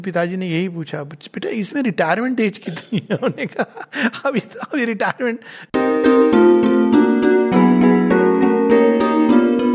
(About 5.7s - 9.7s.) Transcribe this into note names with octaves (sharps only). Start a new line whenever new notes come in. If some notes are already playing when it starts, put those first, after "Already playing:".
C4 D#4 G4 A#4
C4 D#4 G4 A#4
A3 C4 F4
A3 C4 F4
A#3 D4 F#4
A#3 D4 F#4
F#3 B3 E4 G#4 B4
F#3 B3 E4 G#4 B4
A3 C#4 F#4 A#4
A3 C#4 F#4 A#4
A#3 D#4 G4 A#4 C#5
A#3 D#4 G4 A#4 C#5
B3 D4 F4
B3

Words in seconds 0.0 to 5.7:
पिताजी ने यही पूछा, बेटा, इसमें रिटायरमेंट एज कितनी है? उन्होंने कहा, अभी तो अभी रिटायरमेंट